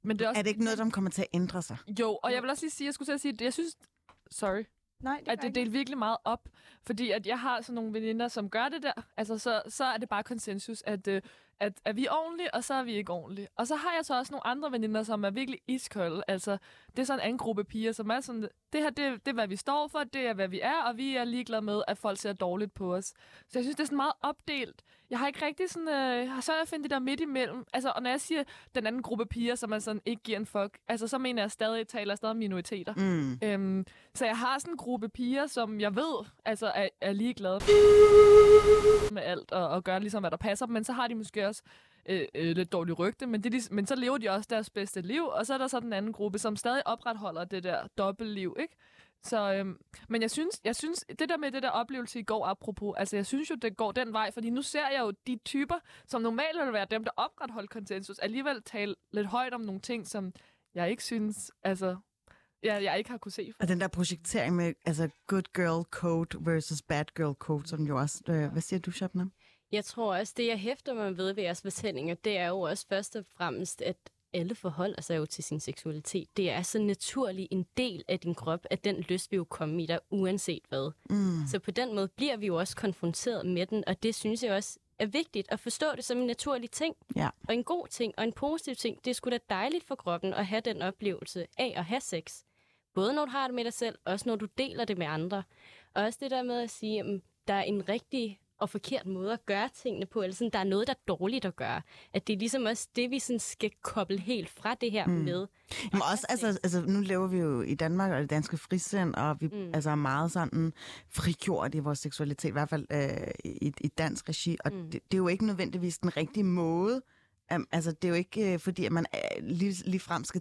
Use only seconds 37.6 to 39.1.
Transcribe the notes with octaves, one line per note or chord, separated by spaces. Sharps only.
G#4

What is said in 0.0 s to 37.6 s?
Men det er også... Er det ikke noget, der kommer til at ændre sig? Jo, og jeg vil også lige sige, jeg skulle til at sige, at jeg synes... Sorry. Nej, det at det deler virkelig meget op. Fordi at jeg har sådan nogle veninder, som gør det der. Altså, så, så er det bare konsensus, at, øh, at er vi ordentlige, og så er vi ikke ordentlige. Og så har jeg så også nogle andre veninder, som er virkelig iskolde. Altså, det er sådan en anden gruppe piger, som er sådan, det her, det, det er, hvad vi står for, det er, hvad vi er, og vi er ligeglade med, at folk ser dårligt på os. Så jeg synes, det er sådan meget opdelt. Jeg har ikke rigtig sådan, øh, har så at finde det der midt imellem. Altså, og når jeg siger den anden gruppe piger, som er sådan, ikke giver en fuck, altså, så mener jeg stadig, taler stadig minoriteter. Mm. Øhm, så jeg har sådan en gruppe piger, som jeg ved altså er, er ligeglade